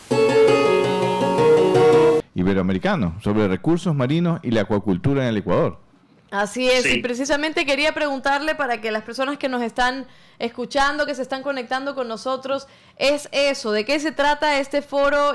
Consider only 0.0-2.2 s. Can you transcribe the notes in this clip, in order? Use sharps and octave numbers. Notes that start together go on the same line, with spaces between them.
C#4 A4
C#4 A4
C#4 G#4
F#3
F#3
F#3
C#4
D#3
F#3
D#3 F#4
D#3 E4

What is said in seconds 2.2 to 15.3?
iberoamericano sobre recursos marinos y la acuacultura en el Ecuador. Así es, y precisamente quería preguntarle para que las personas que nos están escuchando, que se están conectando con nosotros, es eso, ¿de qué se trata este foro